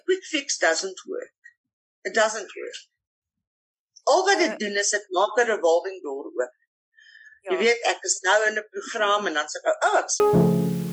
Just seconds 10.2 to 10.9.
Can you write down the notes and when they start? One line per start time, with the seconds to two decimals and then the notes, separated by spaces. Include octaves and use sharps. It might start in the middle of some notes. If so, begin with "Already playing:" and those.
Already playing: G#4
10.33 C#3 F3 A3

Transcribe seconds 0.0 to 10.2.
quick fix doesn't work. It doesn't work. Al wat dit doen is dit maak 'n revolving door oop. Ja. Jy weet ek is nou in 'n program en dan sê ek, "Oh, ek's